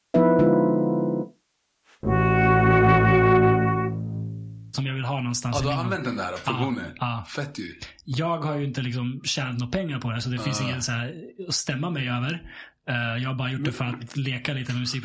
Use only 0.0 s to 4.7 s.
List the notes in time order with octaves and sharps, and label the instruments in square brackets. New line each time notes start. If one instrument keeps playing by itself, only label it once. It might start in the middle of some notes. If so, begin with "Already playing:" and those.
[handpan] F3 B3 D#4 E4 B4 E5
D3 G#3 D#4 F4
[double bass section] A1 [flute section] F#4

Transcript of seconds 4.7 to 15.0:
som jag vill ha någonstans. Ja, du har använt den där funktionen. ja. Fett ju. Jag har ju inte liksom tjänat några pengar på det, så det finns ingen så här att stämma mig över. Eh, jag har bara gjort det för att leka lite med musik.